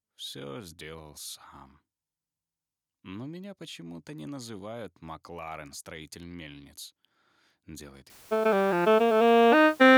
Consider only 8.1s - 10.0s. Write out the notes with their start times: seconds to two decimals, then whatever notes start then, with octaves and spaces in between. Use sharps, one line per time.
8.32 A3
8.45 A3
8.53 G3
8.72 F3
8.86 A3
9.00 A#3
9.11 A3
9.21 A#3
9.54 D#4
9.81 C4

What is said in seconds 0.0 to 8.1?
все сделал сам. Но меня почему-то не называют Макларен, строитель мельниц. Делает